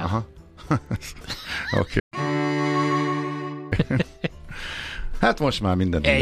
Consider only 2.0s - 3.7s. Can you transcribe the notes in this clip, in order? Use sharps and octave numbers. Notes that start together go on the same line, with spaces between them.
D3 F#4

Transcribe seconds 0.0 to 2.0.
Aha. Oké.